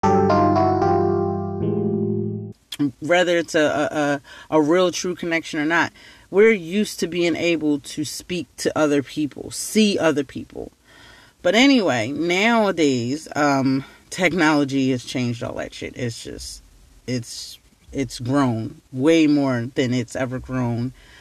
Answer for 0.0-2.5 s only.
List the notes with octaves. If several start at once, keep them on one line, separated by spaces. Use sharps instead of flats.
G2 D3 F#3 G4 A4
D#4 F4
E4 F#4
G2 E3 G3 F4 G4
A2 E3 G#3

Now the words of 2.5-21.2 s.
whether it's a, a, a real true connection or not. We're used to being able to speak to other people, see other people. But anyway, nowadays, um, technology has changed all that shit. It's just it's it's grown way more than it's ever grown.